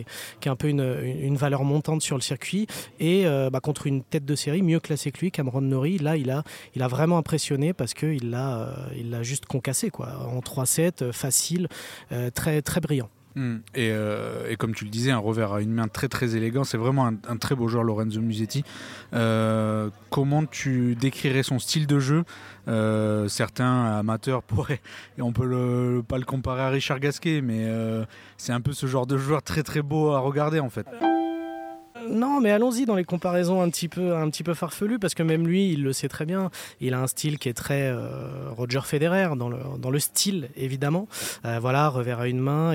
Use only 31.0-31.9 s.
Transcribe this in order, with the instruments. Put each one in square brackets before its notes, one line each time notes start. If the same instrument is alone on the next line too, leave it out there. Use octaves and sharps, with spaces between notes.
[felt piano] E4 G5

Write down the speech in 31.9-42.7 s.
Non, mais allons-y dans les comparaisons un petit peu, un petit peu farfelues, parce que même lui, il le sait très bien. Il a un style qui est très Roger Federer dans le dans le style évidemment. Voilà, revers à une main.